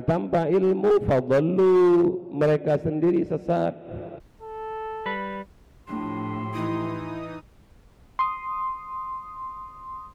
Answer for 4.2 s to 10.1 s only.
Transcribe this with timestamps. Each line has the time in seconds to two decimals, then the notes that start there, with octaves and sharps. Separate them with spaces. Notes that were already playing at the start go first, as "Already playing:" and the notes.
4.41 A4
5.06 G3 B4
5.88 A2 F3 D4 G4 C6
6.53 E3 D#4 E4 D#6
8.19 C6 D#6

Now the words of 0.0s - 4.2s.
tanpa ilmu fadallu mereka sendiri sesat.